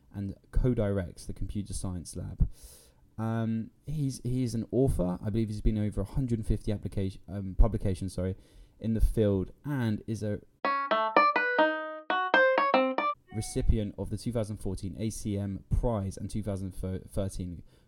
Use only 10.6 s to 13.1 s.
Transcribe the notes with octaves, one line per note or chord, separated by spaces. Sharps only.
C#4
A3
D5
B4
D#4
F#4
C5
C#5
C4
D5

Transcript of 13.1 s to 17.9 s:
recipient of the 2014 ACM Prize and 2013